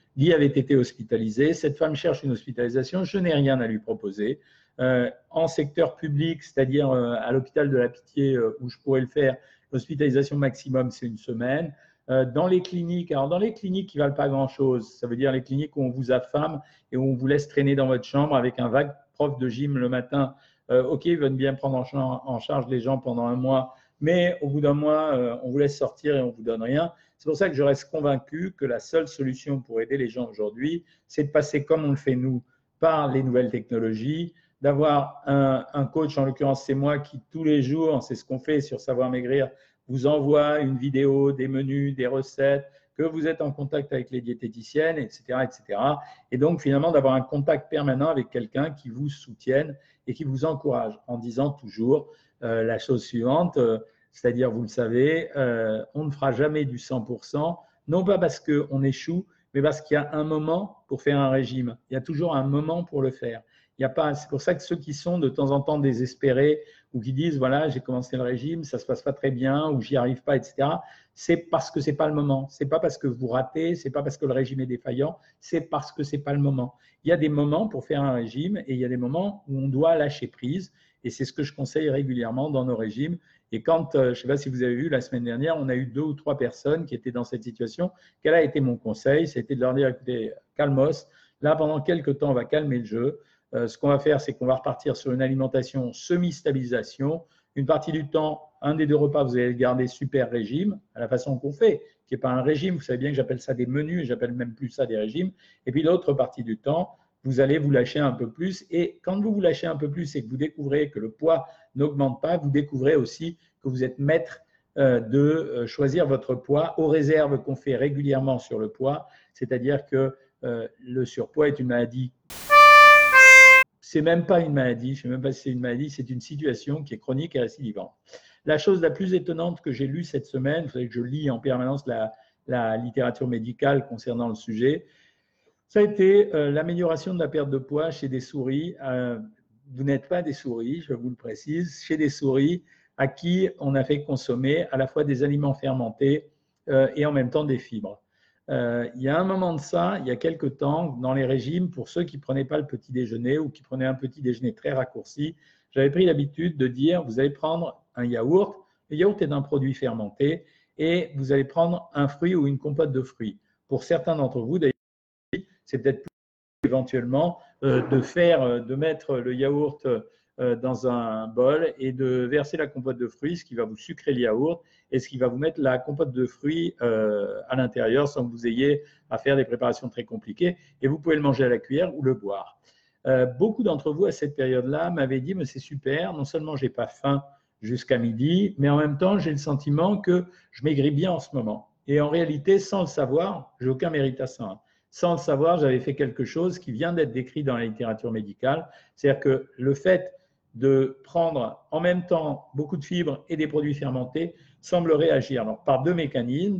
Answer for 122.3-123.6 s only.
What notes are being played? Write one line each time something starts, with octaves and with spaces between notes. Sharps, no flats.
D5
C5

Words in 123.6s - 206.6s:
C'est même pas une maladie, je ne sais même pas si c'est une maladie, c'est une situation qui est chronique et récidivante. La chose la plus étonnante que j'ai lue cette semaine, vous savez que je lis en permanence la, la littérature médicale concernant le sujet, ça a été euh, l'amélioration de la perte de poids chez des souris. Euh, vous n'êtes pas des souris, je vous le précise, chez des souris à qui on a fait consommer à la fois des aliments fermentés euh, et en même temps des fibres. Il y a un moment de ça, il y a quelque temps, dans les régimes, pour ceux qui ne prenaient pas le petit déjeuner ou qui prenaient un petit déjeuner très raccourci, j'avais pris l'habitude de dire, vous allez prendre un yaourt, le yaourt est un produit fermenté, et vous allez prendre un fruit ou une compote de fruits. Pour certains d'entre vous, d'ailleurs, c'est peut-être plus éventuellement euh, de faire, euh, de mettre le yaourt euh, dans un bol et de verser la compote de fruits, ce qui va vous sucrer le yaourt et ce qui va vous mettre la compote de fruits à l'intérieur sans que vous ayez à faire des préparations très compliquées. Et vous pouvez le manger à la cuillère ou le boire. beaucoup d'entre vous à cette période-là m'avaient dit mais c'est super, non seulement j'ai pas faim jusqu'à midi, mais en même temps j'ai le sentiment que je maigris bien en ce moment. Et en réalité, sans le savoir, j'ai aucun mérite à ça. Hein. Sans le savoir, j'avais fait quelque chose qui vient d'être décrit dans la littérature médicale. C'est-à-dire que le fait de prendre en même temps beaucoup de fibres et des produits fermentés semble réagir Alors, par deux mécanismes.